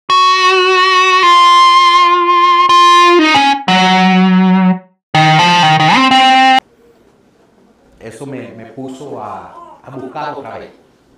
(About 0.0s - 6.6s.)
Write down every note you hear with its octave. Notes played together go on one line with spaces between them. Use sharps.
F#4
F4
F4
D#4
C#4
F#3
D#3
F3
D#3
D#3
C4
C4